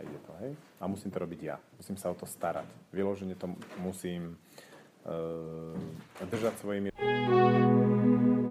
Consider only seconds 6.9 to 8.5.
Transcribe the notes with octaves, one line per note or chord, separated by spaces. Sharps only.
B2 G#3 B3 G#4
F#4